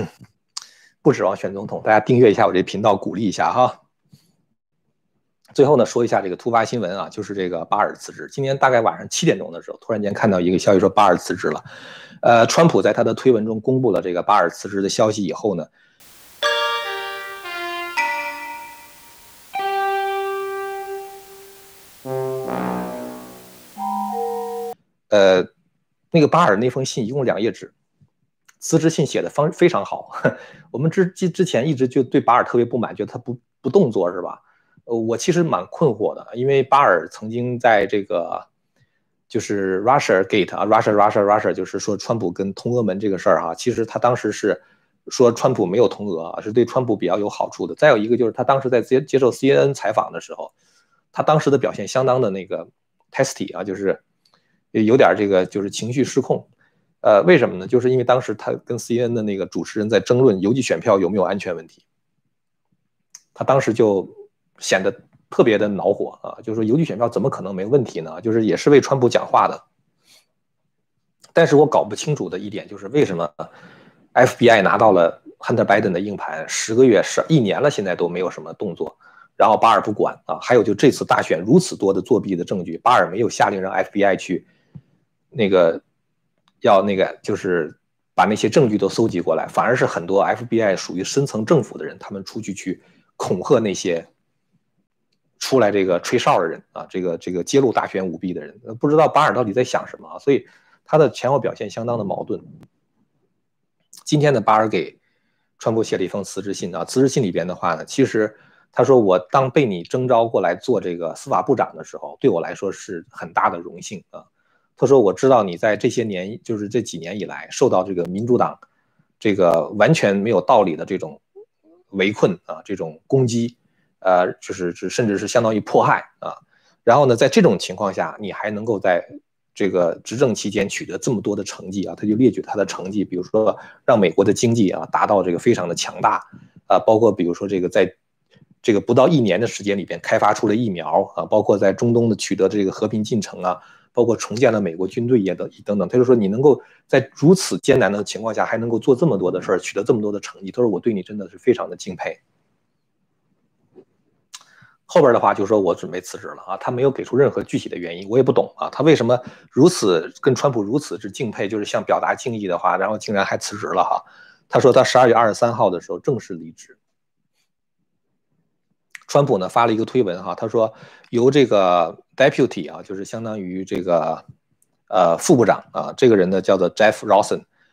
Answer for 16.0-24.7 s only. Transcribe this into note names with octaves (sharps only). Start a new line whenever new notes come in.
A#4 D5 D6 G#6
G4
F4
D4 A#5 B6 D7
G4 G5
C3
B1
G#3 G5 A#5 B5
A#4 F#5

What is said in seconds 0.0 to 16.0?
不指望选总统，大家订阅一下我这频道，鼓励一下哈。最后呢，说一下这个突发新闻啊，就是这个巴尔辞职。今天大概晚上七点钟的时候，突然间看到一个消息说巴尔辞职了。呃，川普在他的推文中公布了这个巴尔辞职的消息以后呢，